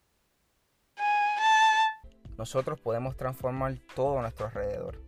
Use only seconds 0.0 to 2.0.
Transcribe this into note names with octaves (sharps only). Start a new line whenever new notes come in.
G#5
A5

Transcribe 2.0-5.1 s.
nosotros podemos transformar todo a nuestro alrededor.